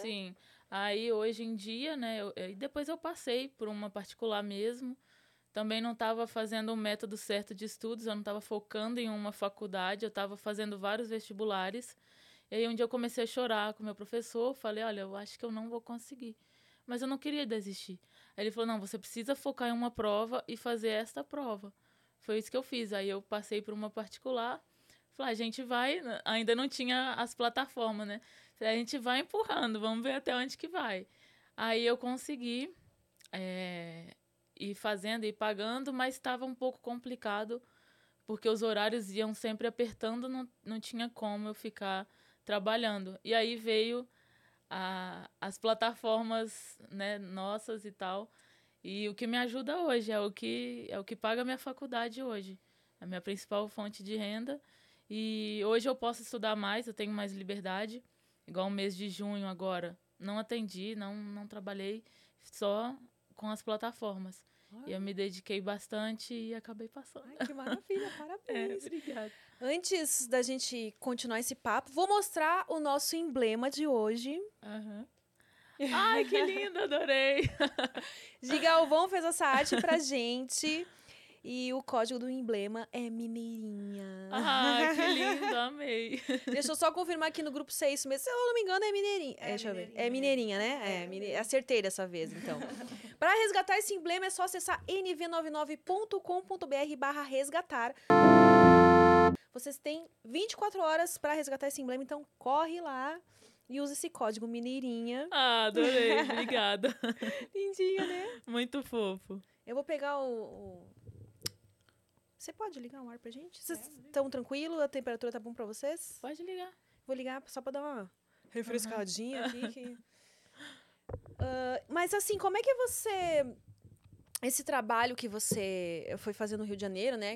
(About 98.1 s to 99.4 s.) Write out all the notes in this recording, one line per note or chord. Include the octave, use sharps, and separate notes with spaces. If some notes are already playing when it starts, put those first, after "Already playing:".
Already playing: D3 G3 C4 F4 A4
G3 C4 E4
F2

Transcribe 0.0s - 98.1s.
Sim. Aí hoje em dia, né? Eu, depois eu passei por uma particular mesmo. Também não estava fazendo um método certo de estudos, eu não estava focando em uma faculdade, eu estava fazendo vários vestibulares. E aí um dia eu comecei a chorar com meu professor, falei, olha, eu acho que eu não vou conseguir. Mas eu não queria desistir. Aí ele falou, não, você precisa focar em uma prova e fazer esta prova. Foi isso que eu fiz. Aí eu passei por uma particular, falei, a gente vai, ainda não tinha as plataformas, né? A gente vai empurrando, vamos ver até onde que vai. Aí eu consegui, é, e fazendo e pagando, mas estava um pouco complicado porque os horários iam sempre apertando, não, não tinha como eu ficar trabalhando. E aí veio a, as plataformas né, nossas e tal. E o que me ajuda hoje é o que é o que paga a minha faculdade hoje. A minha principal fonte de renda. E hoje eu posso estudar mais, eu tenho mais liberdade. Igual o mês de junho agora. Não atendi, não, não trabalhei, só com as plataformas. E eu me dediquei bastante e acabei passando. Ai, que maravilha, parabéns. É, obrigada. Antes da gente continuar esse papo, vou mostrar o nosso emblema de hoje. Uhum. Ai, que lindo, adorei. Gigalvão fez essa arte pra gente. E o código do emblema é Mineirinha. Ai, que lindo, amei. Deixa eu só confirmar aqui no grupo se é isso mesmo. Se eu não me engano, é Mineirinha. É, deixa eu ver. É Mineirinha, né? É, mine... acertei dessa vez, então. Para resgatar esse emblema, é só acessar nv99.com.br barra resgatar.